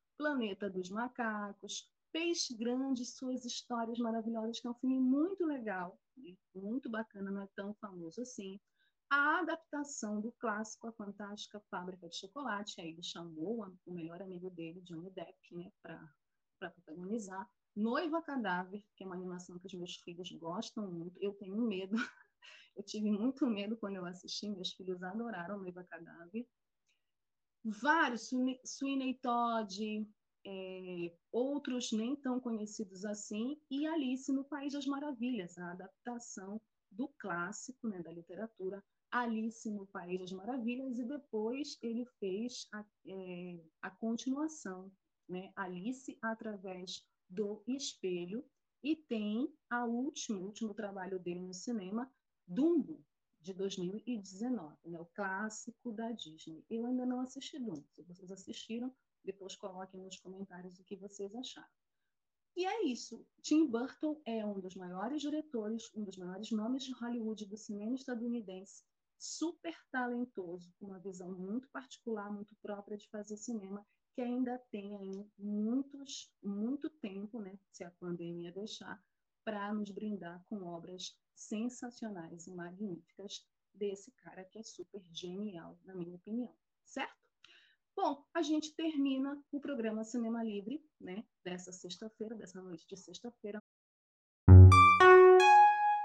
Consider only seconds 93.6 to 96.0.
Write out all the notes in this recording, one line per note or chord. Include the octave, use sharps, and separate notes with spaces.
F#2
D6
F#4
G#5